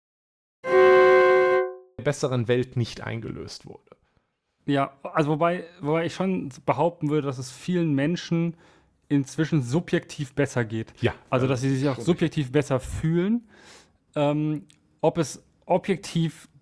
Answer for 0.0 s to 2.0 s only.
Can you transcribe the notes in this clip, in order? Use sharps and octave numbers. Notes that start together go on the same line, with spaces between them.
F#4 C5